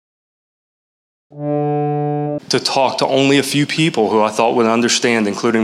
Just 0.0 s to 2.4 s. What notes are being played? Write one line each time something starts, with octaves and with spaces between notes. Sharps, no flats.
D3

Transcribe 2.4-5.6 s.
to talk to only a few people who I thought would understand, including